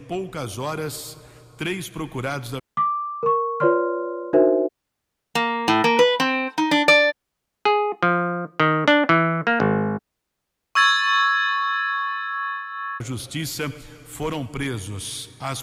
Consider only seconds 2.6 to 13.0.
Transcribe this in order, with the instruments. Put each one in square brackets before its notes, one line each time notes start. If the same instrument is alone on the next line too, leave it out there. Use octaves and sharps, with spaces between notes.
[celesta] D6
A#4 C#6
F4 B4 C#5 D5 C6 F6
D4 D#4 F#4 A#4 C5 E5
[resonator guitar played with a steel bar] A#3
A2
A#3
B4
C4
D#4
D4
D5
[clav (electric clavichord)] G#4
F3
D#3
D4
E3
A#3
G#1
[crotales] C#6 E6 G#6 A6